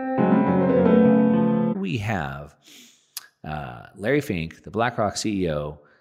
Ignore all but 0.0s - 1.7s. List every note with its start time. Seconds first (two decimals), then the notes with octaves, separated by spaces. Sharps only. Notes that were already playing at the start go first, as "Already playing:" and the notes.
Already playing: C4
0.18 C#3 F#3 G#3
0.32 G3
0.46 F#2 F#3
0.61 C4
0.69 B3
0.76 F#2 A#3
0.85 A3 B3
1.05 C#3
1.34 F3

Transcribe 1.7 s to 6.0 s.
we have uh, Larry Fink, the BlackRock CEO,